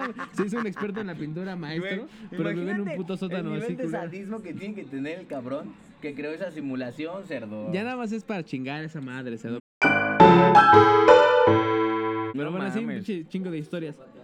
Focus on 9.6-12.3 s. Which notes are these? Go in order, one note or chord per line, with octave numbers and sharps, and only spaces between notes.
G#1 F#6 D7
C#2 F3 F#3 A4 A5
G#5 E6 G6
A2 G#4
A#4 B4 D5 A5
A2